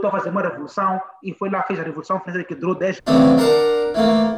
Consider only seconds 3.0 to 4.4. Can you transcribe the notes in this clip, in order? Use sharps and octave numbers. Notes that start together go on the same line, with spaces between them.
C#3 E3 F#3 A3 C4 D4
D4 A#4 F#5 A5 A#5 C6
E3 A3 A#3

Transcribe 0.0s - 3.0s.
estou a fazer uma revolução, e foi lá, fez a Revolução Francesa que durou 10